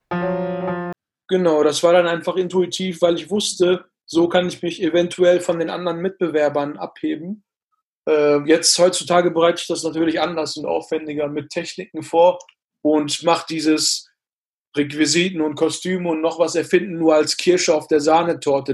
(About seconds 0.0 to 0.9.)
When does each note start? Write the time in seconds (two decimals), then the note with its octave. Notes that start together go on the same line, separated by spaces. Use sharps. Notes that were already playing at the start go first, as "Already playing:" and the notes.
0.11 F3
0.21 F#3
0.60 F#3
0.67 F3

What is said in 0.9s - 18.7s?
Genau, das war dann einfach intuitiv, weil ich wusste, so kann ich mich eventuell von den anderen Mitbewerbern abheben. Äh, jetzt heutzutage bereite ich das natürlich anders und aufwendiger mit Techniken vor und mache dieses Requisiten und Kostüme und noch was erfinden nur als Kirsche auf der Sahnetorte.